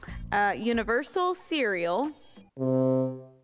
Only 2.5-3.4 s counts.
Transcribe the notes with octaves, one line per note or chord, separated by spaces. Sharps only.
C3